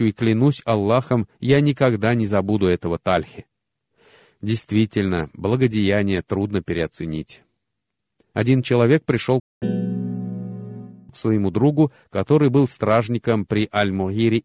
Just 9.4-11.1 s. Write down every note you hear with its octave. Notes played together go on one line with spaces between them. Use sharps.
A#2 F#3 G#3 B3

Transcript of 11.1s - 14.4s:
к своему другу, который был стражником при Аль-Мугире